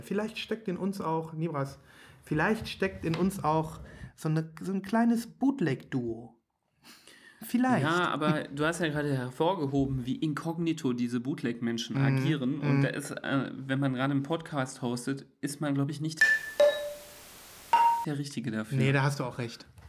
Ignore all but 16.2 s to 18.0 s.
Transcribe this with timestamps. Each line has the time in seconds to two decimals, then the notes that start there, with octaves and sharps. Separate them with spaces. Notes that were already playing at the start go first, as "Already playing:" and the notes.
16.21 A6
16.60 D5
17.73 A#5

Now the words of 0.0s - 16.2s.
Vielleicht steckt in uns auch, Nibras, vielleicht steckt in uns auch so, eine, so ein kleines Bootleg-Duo. Vielleicht. Ja, aber du hast ja gerade hervorgehoben, wie inkognito diese Bootleg-Menschen Mhm. agieren. Und da ist, äh, wenn man gerade einen Podcast hostet, ist man, glaube ich, nicht